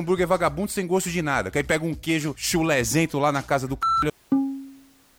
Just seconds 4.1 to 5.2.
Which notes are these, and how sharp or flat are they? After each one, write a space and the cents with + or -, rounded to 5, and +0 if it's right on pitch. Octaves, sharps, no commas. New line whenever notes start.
C#4 -35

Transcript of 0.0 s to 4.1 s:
hambúrguer vagabundo sem gosto de nada. Que aí pega um queijo chulezento lá na casa do c...